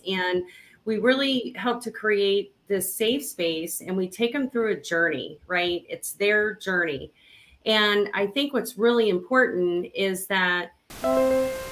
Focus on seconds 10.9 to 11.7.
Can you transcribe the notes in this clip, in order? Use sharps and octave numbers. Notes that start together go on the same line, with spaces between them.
C4 E5
C5
C5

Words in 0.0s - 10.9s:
And we really help to create this safe space and we take them through a journey, right? It's their journey. And I think what's really important is that